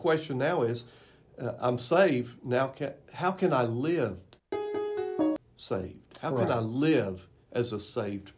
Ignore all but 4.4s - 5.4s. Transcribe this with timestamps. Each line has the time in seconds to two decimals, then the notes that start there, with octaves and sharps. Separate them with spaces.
4.52 G#4
4.74 G#4
4.97 F#4
5.19 D#4 C#5